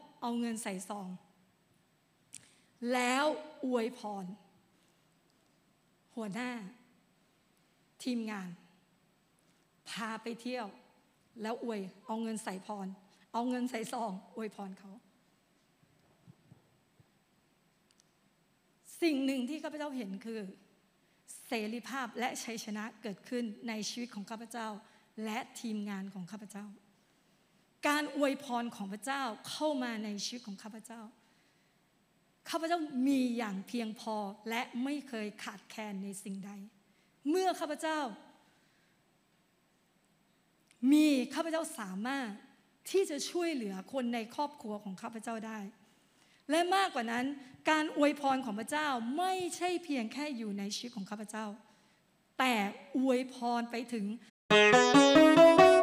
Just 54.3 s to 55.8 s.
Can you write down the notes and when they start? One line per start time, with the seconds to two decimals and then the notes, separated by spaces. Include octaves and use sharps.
54.50 G#3
54.72 B3
54.94 C#4
55.15 D#4
55.37 E4
55.58 F#4